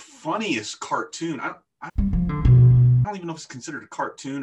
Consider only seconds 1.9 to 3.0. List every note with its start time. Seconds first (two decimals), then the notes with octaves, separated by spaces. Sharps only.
1.98 G3
2.13 F3
2.29 D3
2.45 B2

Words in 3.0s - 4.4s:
don't even know if it's considered a cartoon